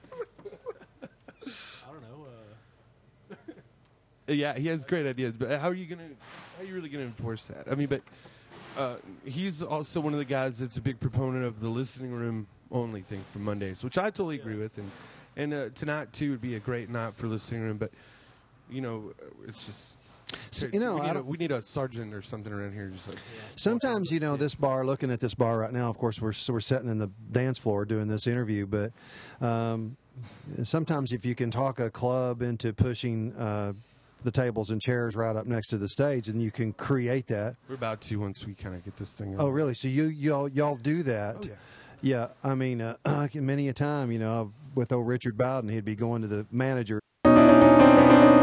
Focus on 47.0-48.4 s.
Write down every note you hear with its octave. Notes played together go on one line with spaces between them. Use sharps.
B2 C#4 D#4
D4 E4
C#4 D#4
B2 C#4 D#4
C4 D4
B2 B3 C#4
C4 D4
C#4 D#4